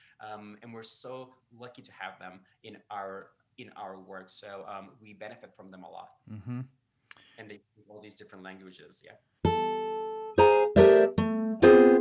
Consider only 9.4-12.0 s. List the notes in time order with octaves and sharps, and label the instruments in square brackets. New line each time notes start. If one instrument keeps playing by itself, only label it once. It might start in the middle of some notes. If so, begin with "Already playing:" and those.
[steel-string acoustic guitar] A4
G#4 C5 F5 G#5 A#5
A3 G4 A#4 C5 D5 E5
A3
B3 C4 F4 G#4 C5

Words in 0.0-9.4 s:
um, and we're so lucky to have them in our in our work. So um, we benefit from them a lot. Mm-hmm. And they speak all these different languages. Yeah.